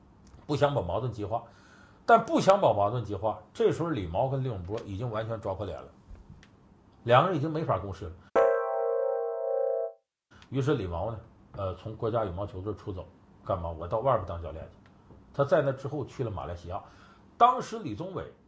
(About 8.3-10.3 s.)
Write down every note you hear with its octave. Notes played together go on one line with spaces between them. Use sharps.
A#4 C5 C#5 E5 G5